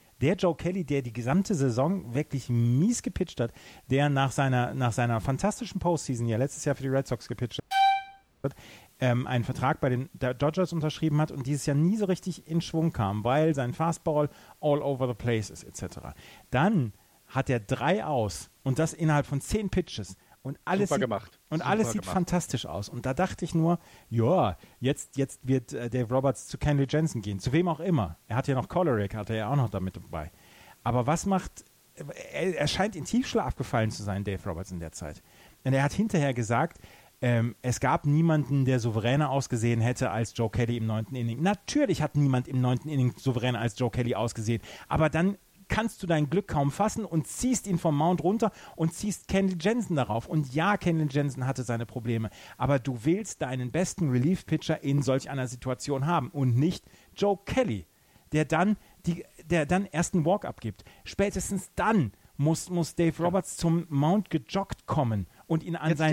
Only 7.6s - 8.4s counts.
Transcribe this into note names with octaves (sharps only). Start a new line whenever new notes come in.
G5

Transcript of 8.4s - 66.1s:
hat, ähm, einen Vertrag bei den Dodgers unterschrieben hat und dieses Jahr nie so richtig in Schwung kam, weil sein Fastball all over the place ist, etc. Dann hat er drei aus und das innerhalb von zehn Pitches. Und alles Super gemacht. Sieht, und Super alles sieht gemacht. fantastisch aus. Und da dachte ich nur, ja, jetzt, jetzt wird äh, Dave Roberts zu Kenley Jensen gehen, zu wem auch immer. Er hat ja noch Colerick, hat er ja auch noch damit dabei. Aber was macht, er, er scheint in Tiefschlaf gefallen zu sein, Dave Roberts in der Zeit. Denn er hat hinterher gesagt, ähm, es gab niemanden, der souveräner ausgesehen hätte als Joe Kelly im neunten Inning. Natürlich hat niemand im neunten Inning souveräner als Joe Kelly ausgesehen. Aber dann kannst du dein Glück kaum fassen und ziehst ihn vom Mount runter und ziehst Kenley Jensen darauf. Und ja, Kenley Jensen hatte seine Probleme, aber du willst deinen besten Relief-Pitcher in solch einer Situation haben und nicht Joe Kelly, der dann, die, der dann erst einen Walk abgibt. Spätestens dann muss, muss Dave Roberts zum Mount gejoggt kommen und ihn an jetzt, sein